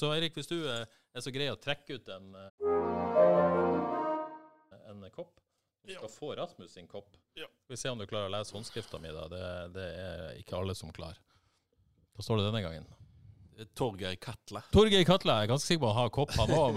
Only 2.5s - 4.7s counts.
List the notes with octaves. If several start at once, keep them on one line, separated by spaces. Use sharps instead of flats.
F2 G#4
A#3
D3
F3 C5 D#5
F2 A#4 D5
C5
A#3 A#4
D3 D#4
D#4 F4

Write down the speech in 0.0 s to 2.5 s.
Så Erik, hvis du er så grei å trekke ut en,